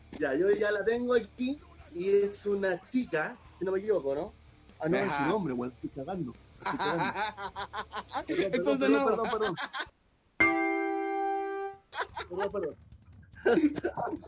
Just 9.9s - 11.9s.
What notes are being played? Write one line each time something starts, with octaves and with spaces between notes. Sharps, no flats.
E4 G4 C7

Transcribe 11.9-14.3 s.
perdón, perdón. El